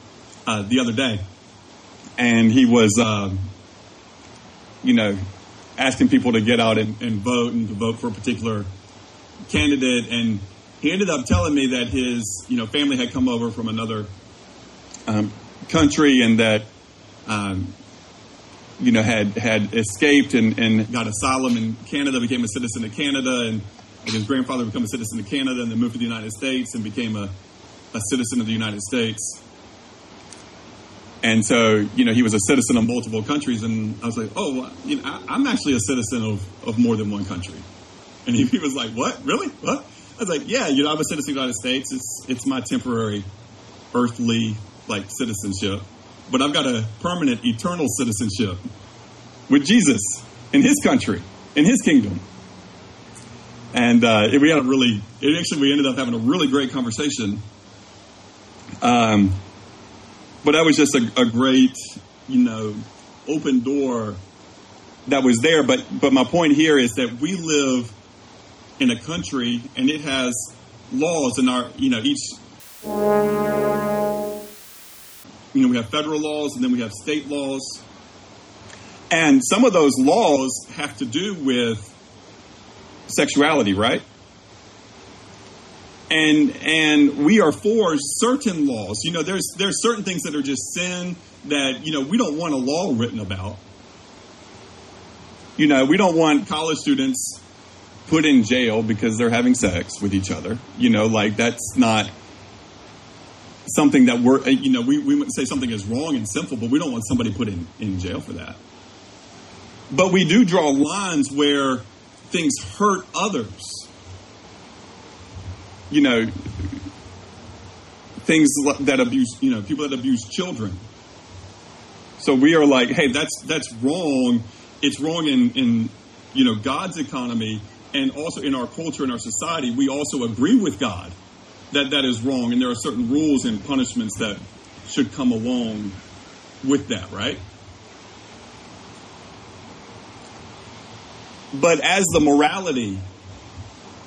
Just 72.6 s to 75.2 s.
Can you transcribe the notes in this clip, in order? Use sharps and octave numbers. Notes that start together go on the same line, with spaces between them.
D2 G#3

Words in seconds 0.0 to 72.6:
uh, the other day, and he was, uh, you know, asking people to get out and, and, vote and to vote for a particular candidate. And he ended up telling me that his, you know, family had come over from another um, country and that, um, you know, had had escaped and, and got asylum in Canada, became a citizen of Canada, and like his grandfather became a citizen of Canada and then moved to the United States and became a, a citizen of the United States. And so, you know, he was a citizen of multiple countries. And I was like, oh, you know, I, am actually a citizen of, of more than one country. And he, he was like, what? Really? What? I was like, yeah, you know, I'm a citizen of the United States. It's, it's my temporary earthly, like, citizenship. But I've got a permanent, eternal citizenship with Jesus in his country, in his kingdom and uh, we had a really it actually we ended up having a really great conversation um, but that was just a, a, great you know open door that was there. But but my point here is that we live in a country and it has laws in our you know each